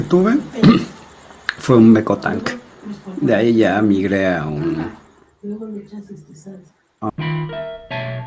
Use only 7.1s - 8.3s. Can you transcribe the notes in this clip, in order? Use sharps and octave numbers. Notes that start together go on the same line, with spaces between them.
D#3 F4 G5 B5
A#4 E5
B1 C#5 E5 G#5 A5